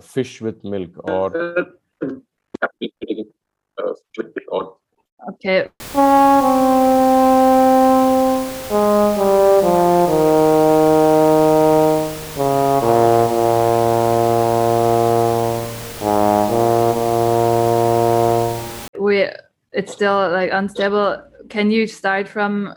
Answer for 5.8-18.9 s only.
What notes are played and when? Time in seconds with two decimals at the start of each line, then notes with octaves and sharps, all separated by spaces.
5.96 C#4
6.42 C4
8.71 G#3
9.17 G3
9.63 F3
10.08 D#3
12.37 C#3
12.82 A#2
13.29 A#2
16.03 G#2
16.49 A#2
16.94 A#2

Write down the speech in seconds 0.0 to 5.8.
fish with milk or okay